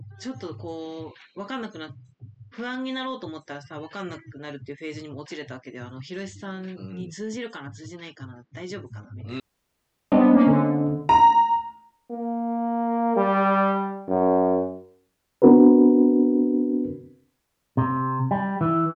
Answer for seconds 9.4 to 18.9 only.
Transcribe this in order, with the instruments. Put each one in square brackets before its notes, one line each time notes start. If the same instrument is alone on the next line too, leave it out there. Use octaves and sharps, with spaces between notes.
[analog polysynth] G3 B3 [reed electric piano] C4 D4 D#5
[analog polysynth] A#3 C#4
D3
[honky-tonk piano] A#5
[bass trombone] A#3
G3
F#2
[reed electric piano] B3 C4 D4 F#4 A#4 B4
[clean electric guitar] C3
G3
E3